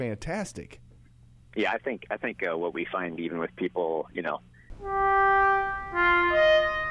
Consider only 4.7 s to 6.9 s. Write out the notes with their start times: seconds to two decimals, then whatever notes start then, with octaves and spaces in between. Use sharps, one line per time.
4.81 G4
5.94 F4
6.32 D#5